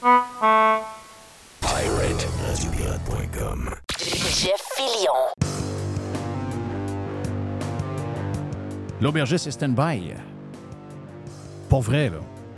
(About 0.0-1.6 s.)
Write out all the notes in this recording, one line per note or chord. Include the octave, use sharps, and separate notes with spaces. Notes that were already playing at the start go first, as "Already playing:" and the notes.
B3
A3